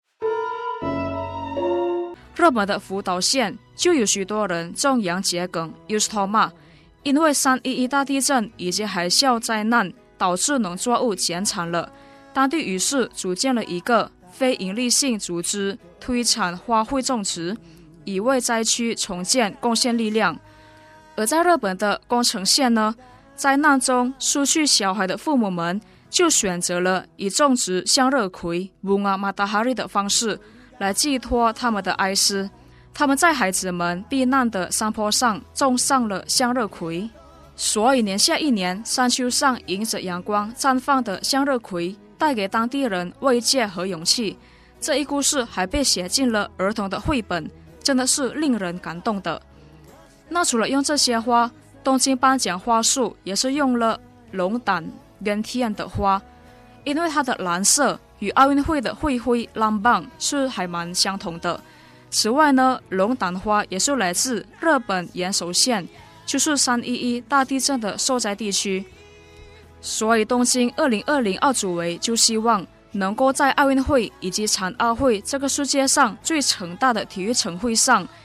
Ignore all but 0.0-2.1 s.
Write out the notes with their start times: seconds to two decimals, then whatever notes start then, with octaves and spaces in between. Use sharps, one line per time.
0.22 A4 A#4 B5
0.82 F#1 E5
1.15 A#5
1.57 F4 C#5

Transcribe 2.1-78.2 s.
日本的福岛县就有许多人种洋桔梗 （Ustoma），因为三一一大地震以及海啸灾难导致农作物减产了，当地于是组建了一个非营利性组织，推产花卉种植，以为灾区重建贡献力量。而在日本的宫城县呢，灾难中失去小孩的父母们就选择了以种植向日葵 （Bunga Matahari） 的方式。来寄托他们的哀思，他们在孩子们避难的山坡上种上了向日葵，所以年下一年山丘上迎着阳光绽放的向日葵，带给当地人慰藉和勇气。这一故事还被写进了儿童的绘本，真的是令人感动的。那除了用这些花，东京颁奖花束也是用了龙胆跟天的花，因为它的蓝色。与奥运会的会徽浪棒是还蛮相同的。此外呢，龙胆花也是来自日本岩手县，就是三一一大地震的受灾地区。所以，东京二零二零奥组委就希望能够在奥运会以及残奥会这个世界上最盛大的体育盛会上，